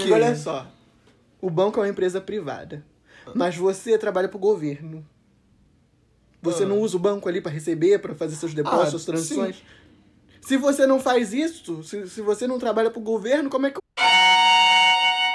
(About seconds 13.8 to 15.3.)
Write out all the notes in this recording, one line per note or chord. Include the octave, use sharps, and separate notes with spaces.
F#5 A#5